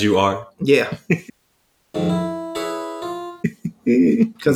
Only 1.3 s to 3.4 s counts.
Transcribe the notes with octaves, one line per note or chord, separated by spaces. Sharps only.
F2 G#2 D#3
E4
E4 G#4 B4 C#5 E5
F4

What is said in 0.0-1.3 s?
you are. Yeah,